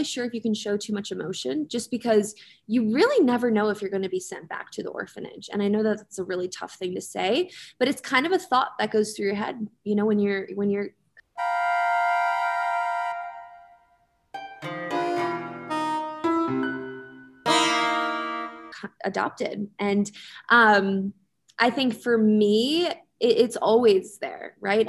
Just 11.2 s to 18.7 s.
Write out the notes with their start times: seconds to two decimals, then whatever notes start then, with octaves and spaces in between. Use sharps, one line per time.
11.38 F5 G5 A#5 B5
14.34 G5
14.62 D#3 F3
14.90 D4 F4 G#4 B4
15.16 B2 E3 G3
15.70 D#4
16.24 E4
16.48 C3
16.63 F#6
17.46 A#3 D#4 E4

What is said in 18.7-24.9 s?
adopted. And um i think for me it's always there, right?